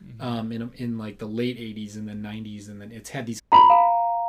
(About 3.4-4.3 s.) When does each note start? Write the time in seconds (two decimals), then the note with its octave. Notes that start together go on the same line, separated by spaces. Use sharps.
3.52 A#5 B5
3.70 F5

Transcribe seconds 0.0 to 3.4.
um, in in like the late 80s and the 90s, and then it's had these